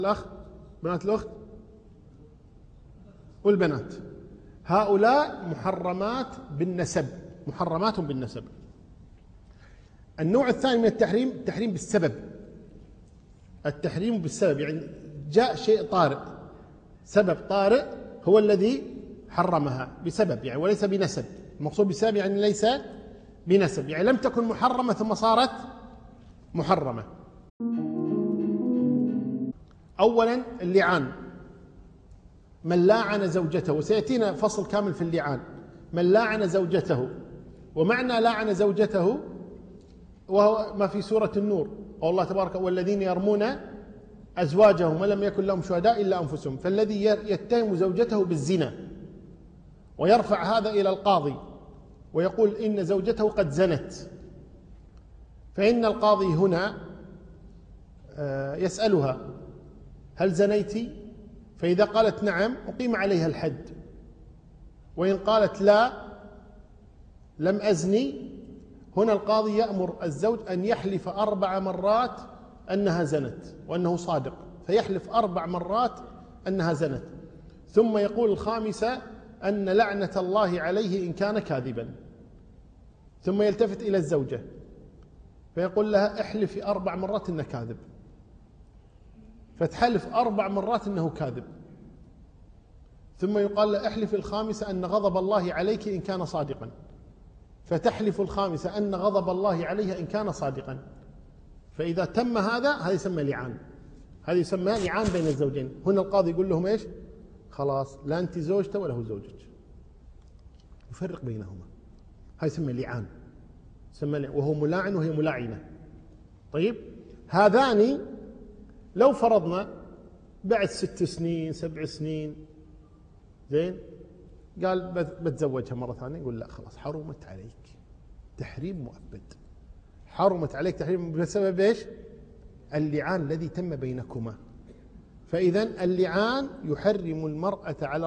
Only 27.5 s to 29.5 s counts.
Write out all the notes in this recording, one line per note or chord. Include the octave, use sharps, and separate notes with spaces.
A#3
D#3
F4
G#3
E4
G#3
B3
D3
G#3
C3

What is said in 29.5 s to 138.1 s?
أولا اللعان. من لاعن زوجته وسيأتينا فصل كامل في اللعان. من لاعن زوجته. ومعنى لاعن زوجته وهو ما في سورة النور. والله تبارك والذين يرمون أزواجهم ولم يكن لهم شهداء إلا أنفسهم. فالذي يتهم زوجته بالزنا ويرفع هذا إلى القاضي ويقول إن زوجته قد زنت. فإن القاضي هنا آه، يسألها هل زنيت فإذا قالت نعم أقيم عليها الحد. وإن قالت لا لم أزني. هنا القاضي يأمر الزوج أن يحلف أربع مرات أنها زنت وأنه صادق. فيحلف أربع مرات أنها زنت. ثم يقول الخامسة أن لعنة الله عليه إن كان كاذبا. ثم يلتفت إلى الزوجة. فيقول لها احلفي أربع مرات إنه كاذب. فتحلف أربع مرات إنه كاذب. ثم يقال لها احلفي الخامسة أن غضب الله عليك إن كان صادقا. فتحلف الخامسة أن غضب الله عليها إن كان صادقا. فإذا تم هذا هذا يسمى لعان. هذا يسمى لعان بين الزوجين. هنا القاضي يقول لهم إيش؟ خلاص لا أنت زوجته ولا هو زوجك. يفرق بينهما. هاي يسمى لعان. يسمى وهو ملاعن وهي ملاعنة. طيب؟ هذان لو فرضنا بعد ست سنين سبع سنين زين؟ قال بتزوجها مرة ثانية يقول لا خلاص حرمت عليك. تحريم مؤبد. حرمت عليك تحريم بسبب إيش؟ اللعان الذي تم بينكما. فإذا اللعان يحرم المرأة على